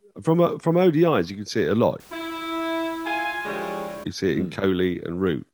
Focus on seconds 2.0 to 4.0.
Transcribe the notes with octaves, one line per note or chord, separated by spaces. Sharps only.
E4
F4 G#5
D3 F3 G3 G#3 E4 C#5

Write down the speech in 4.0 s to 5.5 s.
You see it in mm. Kohli and Root.